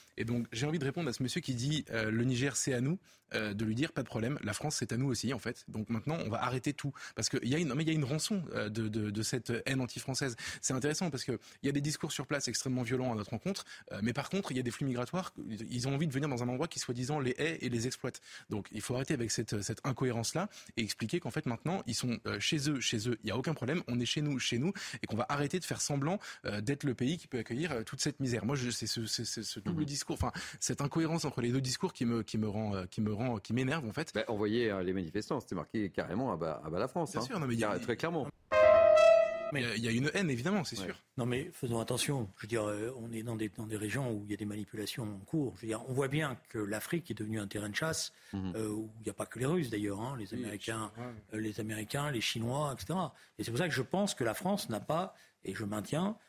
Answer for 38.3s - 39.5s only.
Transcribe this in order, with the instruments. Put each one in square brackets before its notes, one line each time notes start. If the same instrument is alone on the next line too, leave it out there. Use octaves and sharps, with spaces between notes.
[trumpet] C5 [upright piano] D#5
[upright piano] E5
D#5
[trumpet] E5